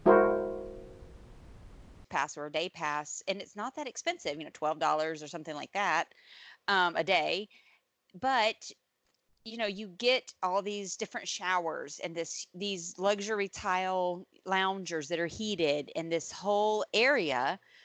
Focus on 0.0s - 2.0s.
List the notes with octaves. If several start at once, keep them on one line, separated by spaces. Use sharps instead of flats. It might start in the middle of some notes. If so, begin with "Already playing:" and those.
G#3 E4 F#4 A#4 C5